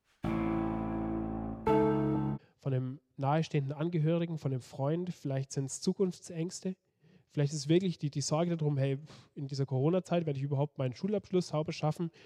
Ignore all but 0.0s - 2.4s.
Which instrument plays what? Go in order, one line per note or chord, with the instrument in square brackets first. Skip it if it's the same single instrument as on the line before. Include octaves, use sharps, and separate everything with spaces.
[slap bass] A1 C3 [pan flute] E4
[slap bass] C#2 [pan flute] D#4 [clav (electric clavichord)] A4 E5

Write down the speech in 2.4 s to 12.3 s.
von einem nahestehenden Angehörigen, von einem Freund, vielleicht sind es Zukunftsängste. Vielleicht ist es wirklich die, die Sorge darum, hey, in dieser Corona-Zeit werde ich überhaupt meinen Schulabschluss sauber schaffen?